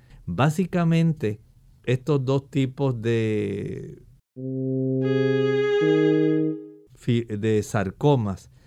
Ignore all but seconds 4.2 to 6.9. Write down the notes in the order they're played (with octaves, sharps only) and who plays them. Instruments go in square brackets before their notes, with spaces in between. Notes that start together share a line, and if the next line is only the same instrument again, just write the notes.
[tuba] C3
[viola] G#4
[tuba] D#3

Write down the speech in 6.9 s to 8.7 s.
de sarcomas